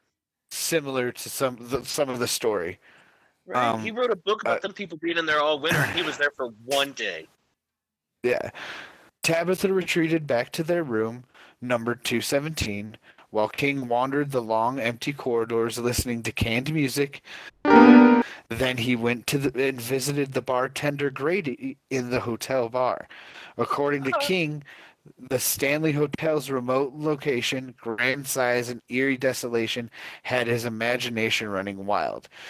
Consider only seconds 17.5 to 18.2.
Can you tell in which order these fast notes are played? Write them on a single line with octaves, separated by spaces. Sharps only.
D4 G4 A#4 A#3 B3